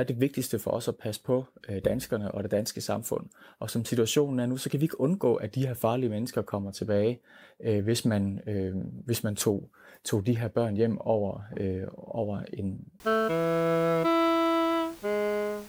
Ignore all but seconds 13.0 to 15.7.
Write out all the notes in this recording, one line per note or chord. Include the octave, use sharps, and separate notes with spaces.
A3
E3
E4
G#3